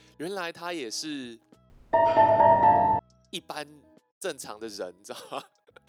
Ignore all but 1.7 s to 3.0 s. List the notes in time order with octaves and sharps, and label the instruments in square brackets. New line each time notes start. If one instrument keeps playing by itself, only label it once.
[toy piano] E5 [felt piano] A#5
[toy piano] E5 [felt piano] A5
[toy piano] D5 [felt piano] A#5
[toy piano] F5 [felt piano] A5